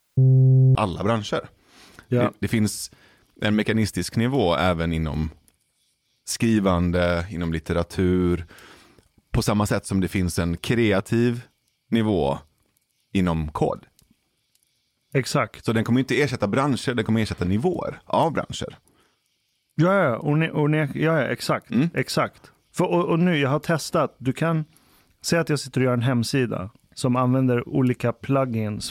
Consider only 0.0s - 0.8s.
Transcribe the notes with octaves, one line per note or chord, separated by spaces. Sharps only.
C3